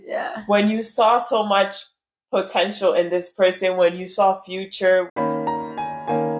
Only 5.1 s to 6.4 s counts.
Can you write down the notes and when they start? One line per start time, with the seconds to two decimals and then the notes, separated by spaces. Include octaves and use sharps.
5.16 D#3 A#3 C#4 B5
5.47 A#5
5.78 G#5
6.07 D#3 A#3 C#4 G#5